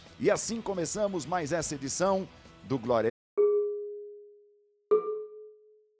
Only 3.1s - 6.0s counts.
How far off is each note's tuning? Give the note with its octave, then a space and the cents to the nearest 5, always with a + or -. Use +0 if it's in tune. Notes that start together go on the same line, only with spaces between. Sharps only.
G#4 -10
G#4 +45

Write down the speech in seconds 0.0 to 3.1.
E assim começamos mais essa edição do Glória